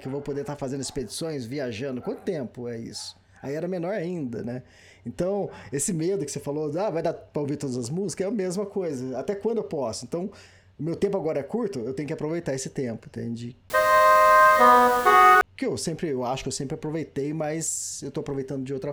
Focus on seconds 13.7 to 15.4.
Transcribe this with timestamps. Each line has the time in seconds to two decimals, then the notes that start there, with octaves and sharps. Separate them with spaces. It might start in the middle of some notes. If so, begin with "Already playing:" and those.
13.74 C5 D#5
14.59 B3
15.05 F#4 G#4 F#5